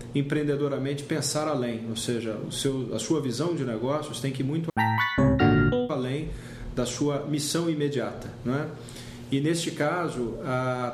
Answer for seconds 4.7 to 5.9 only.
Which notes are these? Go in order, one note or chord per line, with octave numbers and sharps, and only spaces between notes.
A2 G5 A5 A#5 B6
B5 C#6 F#6 A6 B6
C#2 A2 C3 C#5
G#1 A#2 D3 F#4 F6 A#6
B3